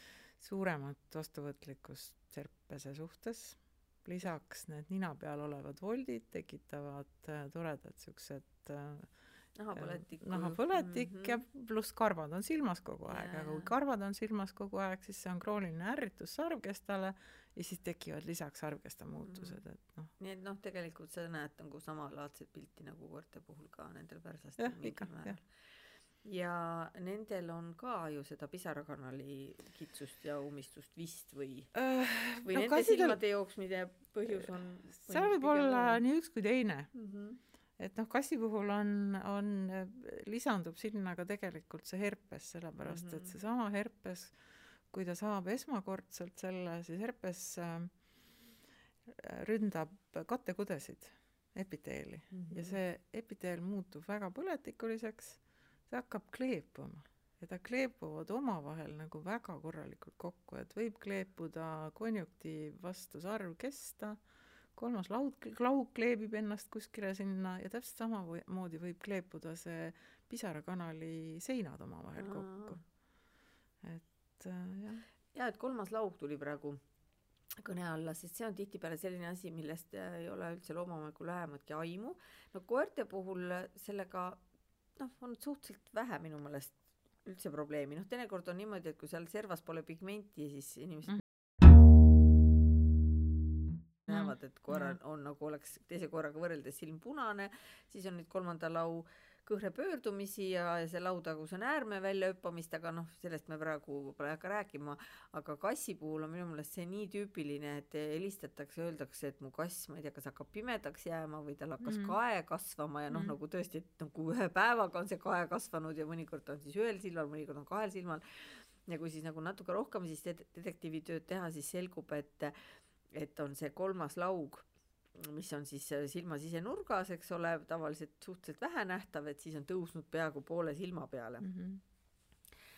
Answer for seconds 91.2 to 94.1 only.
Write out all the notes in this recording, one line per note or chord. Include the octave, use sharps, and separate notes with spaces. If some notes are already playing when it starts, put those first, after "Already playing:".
D#2 D#3